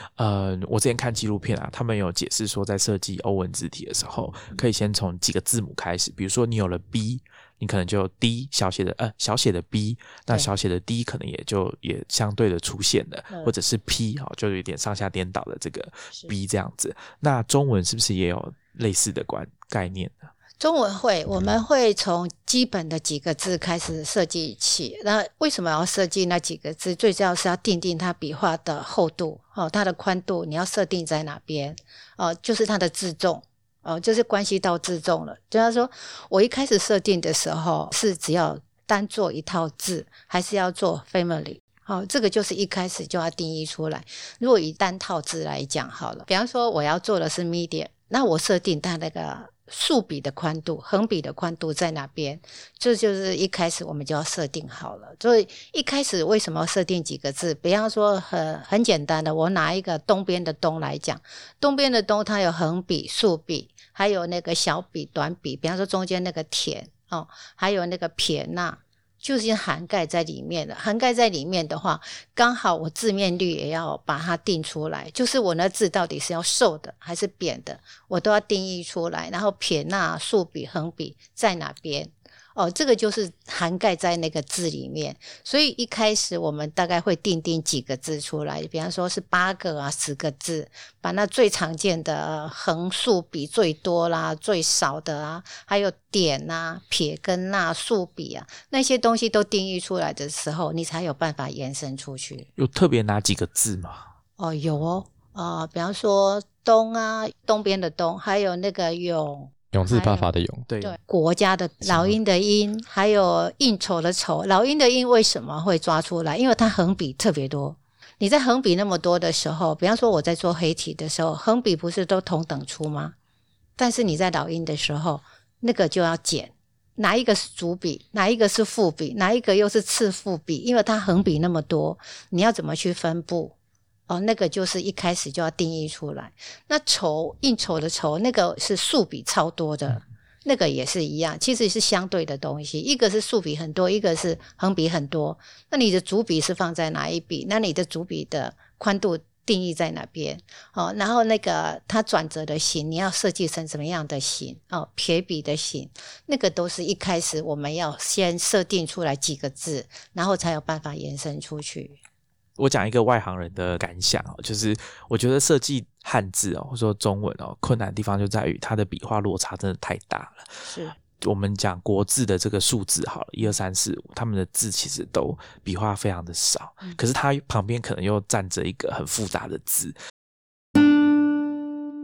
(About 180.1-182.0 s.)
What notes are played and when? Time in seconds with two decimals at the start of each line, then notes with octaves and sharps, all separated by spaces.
180.75 D4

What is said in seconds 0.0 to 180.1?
呃，我之前看纪录片啊，他们有解释说，在设计欧文字体的时候，可以先从几个字母开始，比如说你有了 B。你可能就 D 小写的呃小写的 B，那小写的 D 可能也就也相对的出现了，或者是 P 哈，就有点上下颠倒的这个 B 这样子。那中文是不是也有类似的观概念呢？中文会，我们会从基本的几个字开始设计起。那为什么要设计那几个字？最重要是要定定它笔画的厚度哦，它的宽度你要设定在哪边哦，就是它的字重。哦，就是关系到自重了。就他说，我一开始设定的时候是只要单做一套字，还是要做 family？好，这个就是一开始就要定义出来。如果以单套字来讲，好了，比方说我要做的是 media，那我设定它那个竖笔的宽度、横笔的宽度在哪边？这就是一开始我们就要设定好了。所以一开始为什么要设定几个字？比方说很很简单的，我拿一个东边的东来讲，东边的东它有横笔、竖笔。还有那个小笔、短笔，比方说中间那个田哦，还有那个撇捺，就已经涵盖在里面了。涵盖在里面的话，刚好我字面率也要把它定出来，就是我那字到底是要瘦的还是扁的，我都要定义出来。然后撇捺、竖笔、横笔在哪边？哦，这个就是涵盖在那个字里面。所以一开始我们大概会定定几个字出来，比方说是八个啊、十个字，把那最常见的横竖笔最多啦、最少的啊，还有点啊、撇跟捺、竖笔啊那些东西都定义出来的时候，你才有办法延伸出去。有特别哪几个字吗？哦，有哦，啊，比方说东啊，东边的东，还有那个永。永字八法的永，对对，国家的老鹰的鹰，还有应酬的酬。老鹰的鹰为什么会抓出来？因为它横笔特别多。你在横笔那么多的时候，比方说我在做黑体的时候，横笔不是都同等粗吗？但是你在老鹰的时候，那个就要减，哪一个是主笔，哪一个是副笔，哪一个又是次副笔？因为它横笔那么多，你要怎么去分布？哦，那个就是一开始就要定义出来。那丑应酬的丑，那个是竖笔超多的，那个也是一样，其实是相对的东西。一个是竖笔很多，一个是横笔很多。那你的主笔是放在哪一笔？那你的主笔的宽度定义在哪边？哦，然后那个它转折的形，你要设计成什么样的形？哦，撇笔的形，那个都是一开始我们要先设定出来几个字，然后才有办法延伸出去。我讲一个外行人的感想哦，就是我觉得设计汉字哦，或者说中文哦，困难的地方就在于它的笔画落差真的太大了。是我们讲国字的这个数字好了，一二三四五，他们的字其实都笔画非常的少，可是它旁边可能又站着一个很复杂的字，